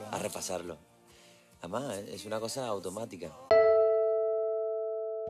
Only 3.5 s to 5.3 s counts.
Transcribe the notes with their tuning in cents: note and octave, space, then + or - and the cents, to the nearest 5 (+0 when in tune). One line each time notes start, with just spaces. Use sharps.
A4 +0 E5 +0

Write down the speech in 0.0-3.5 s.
¿no? a repasarlo. Además, es una cosa automática,